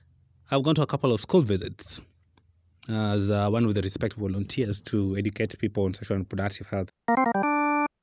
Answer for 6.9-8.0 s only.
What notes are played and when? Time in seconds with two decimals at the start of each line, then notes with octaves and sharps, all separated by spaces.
7.08 A#3
7.17 C4
7.26 A#3
7.35 G3
7.43 D4